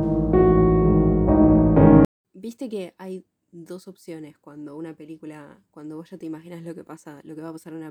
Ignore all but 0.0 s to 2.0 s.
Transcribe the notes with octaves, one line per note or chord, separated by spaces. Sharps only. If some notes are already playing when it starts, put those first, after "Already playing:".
Already playing: A1 G#2 D#3 D#4 E4
A1 F#4
G#2 D#3
A1 D#4
G#2 D#3 C#4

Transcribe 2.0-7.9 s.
Viste que hay dos opciones cuando una película. cuando vos ya te imaginas lo que pasa, lo que va a pasar en una